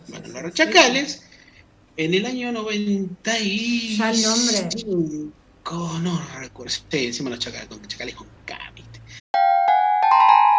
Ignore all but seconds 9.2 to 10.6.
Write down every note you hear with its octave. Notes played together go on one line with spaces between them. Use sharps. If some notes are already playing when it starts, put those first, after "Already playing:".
F5 G5
F#5 G#5
G5 A5
A#5 C6
A5 B5
G#5 A#5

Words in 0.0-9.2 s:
sí, Bueno, sí, los. Chacales, en el año 90 y... ¿Ya el nombre? cinco, no recuerdo. Sí, encima los Chacales con, Chacales con K, ¿viste?